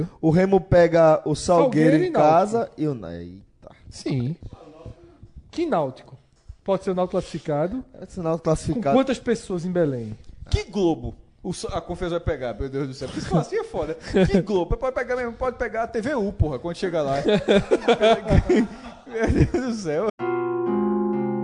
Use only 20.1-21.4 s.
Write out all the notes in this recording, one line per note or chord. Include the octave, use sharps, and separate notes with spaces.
B2 F4
G#3 C4
C3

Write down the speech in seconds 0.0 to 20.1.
Remo? O Remo pega o Salgueiro, Salgueiro em casa e o. Eita. Sim. Que náutico? Pode ser o náutico classificado. É sinal Com classificado. quantas pessoas em Belém? Que Globo? O, so- a confiança vai pegar, meu Deus do céu. Porque isso assim é foda. Que Globo? Pode pegar mesmo, pode pegar a TVU, porra, quando chega lá. meu Deus do céu.